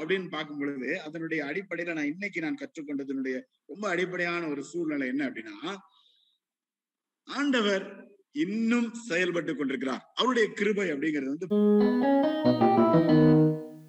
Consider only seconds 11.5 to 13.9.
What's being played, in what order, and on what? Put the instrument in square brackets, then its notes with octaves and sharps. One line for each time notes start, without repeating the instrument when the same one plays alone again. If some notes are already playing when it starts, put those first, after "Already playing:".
Already playing: [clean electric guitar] G#3
B3
C#4
D#4
[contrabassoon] B2 [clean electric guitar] D#4
[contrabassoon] A#2 [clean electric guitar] G4
[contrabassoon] A#2 [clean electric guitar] E4
[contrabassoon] E3 [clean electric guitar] D#4
[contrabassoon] D#3 [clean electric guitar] B3